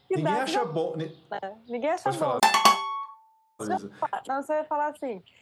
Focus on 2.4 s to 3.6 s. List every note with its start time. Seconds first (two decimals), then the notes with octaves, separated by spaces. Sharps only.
2.43 A5
2.54 C#6
2.65 C#6